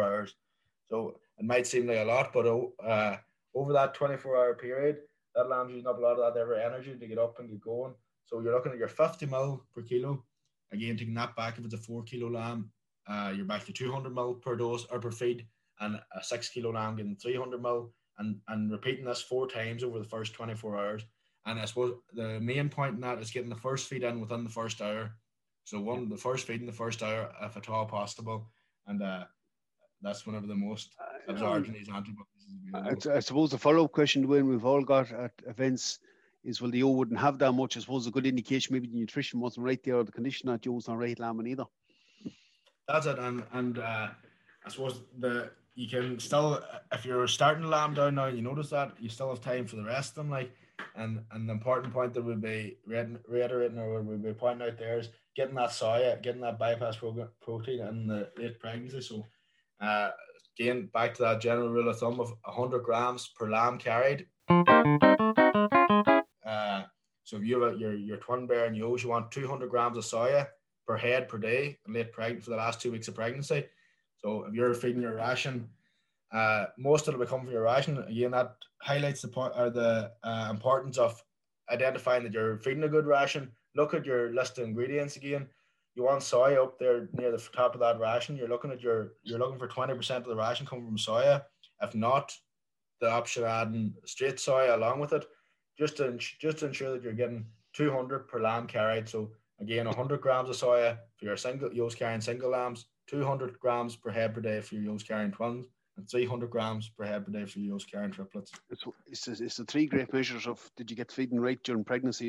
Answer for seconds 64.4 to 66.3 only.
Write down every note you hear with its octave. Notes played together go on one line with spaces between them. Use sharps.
F3
A#3 D#4 G4 C5
D3
G3 C4 D#4
A3
C4 D#4 F#4
G#3
C#4 F4
G#3
C#4 E4 G#4